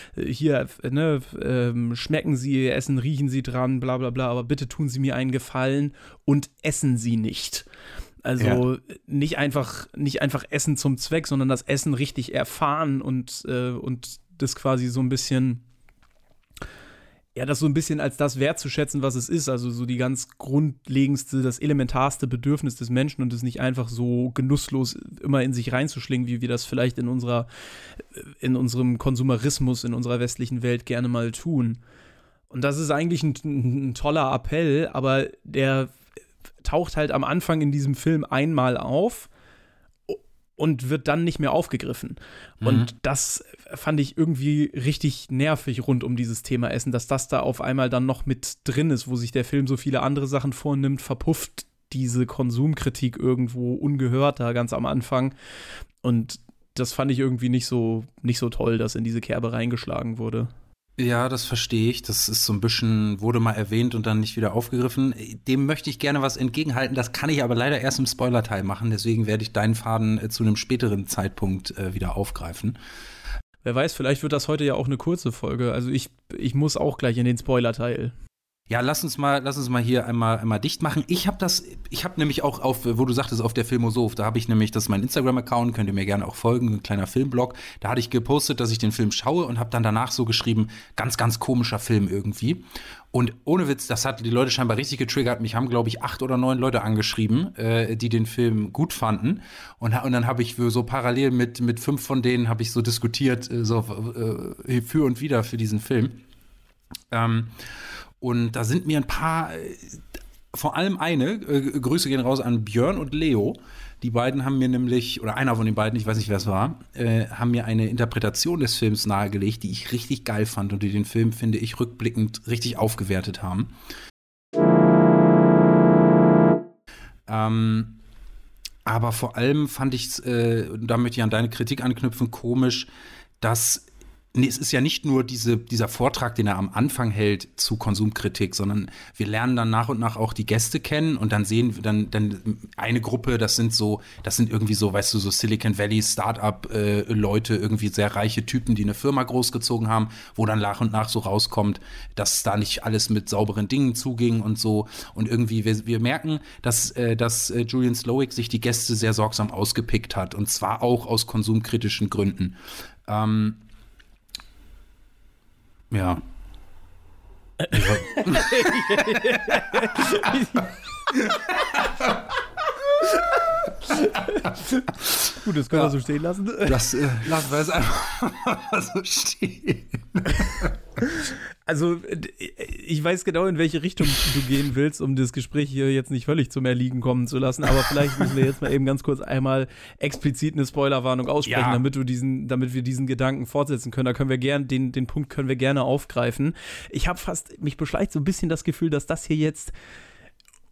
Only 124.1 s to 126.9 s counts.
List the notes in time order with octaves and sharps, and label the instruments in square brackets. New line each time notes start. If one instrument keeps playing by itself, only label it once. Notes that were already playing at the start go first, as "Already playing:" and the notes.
[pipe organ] D3 F3 G#3 A#3 E4